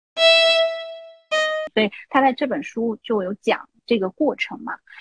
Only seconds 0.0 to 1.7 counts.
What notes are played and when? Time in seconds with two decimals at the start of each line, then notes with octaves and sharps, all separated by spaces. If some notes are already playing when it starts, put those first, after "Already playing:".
0.18 E5
1.31 D#5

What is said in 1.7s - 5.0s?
所以他在这本书就有讲这个过程嘛。